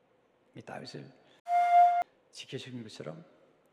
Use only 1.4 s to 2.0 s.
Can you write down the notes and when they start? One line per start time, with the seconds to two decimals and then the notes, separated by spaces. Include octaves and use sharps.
1.48 F5